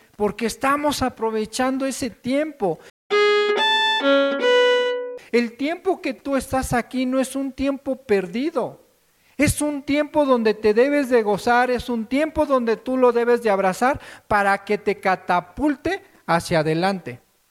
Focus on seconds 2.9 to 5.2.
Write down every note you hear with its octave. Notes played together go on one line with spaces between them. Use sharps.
G#4
A5
C#4
B4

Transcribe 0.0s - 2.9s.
porque estamos aprovechando ese tiempo.